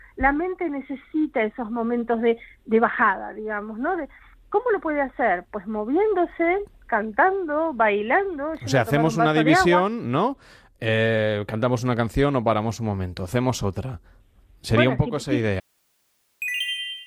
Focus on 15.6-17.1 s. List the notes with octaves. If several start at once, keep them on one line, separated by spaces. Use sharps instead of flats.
D#7
B6
F7
G7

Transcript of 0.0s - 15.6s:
La mente necesita esos momentos de, de bajada, digamos, ¿no? De, ¿Cómo lo puede hacer? Pues moviéndose, cantando, bailando. O sea, hacemos una división, ¿no? Eh, cantamos una canción o paramos un momento, hacemos otra. Sería un poco esa idea.